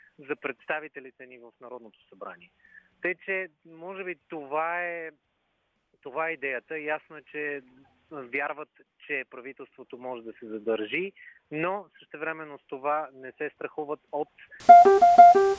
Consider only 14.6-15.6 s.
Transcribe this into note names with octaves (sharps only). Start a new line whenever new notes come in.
F5
G4
F5
F5
G4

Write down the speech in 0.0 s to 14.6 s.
за представителите ни в Народното събрание. Тъй, че може би това е, това е идеята. Ясно е, че вярват, че правителството може да се задържи, но същевременно с това не се страхуват от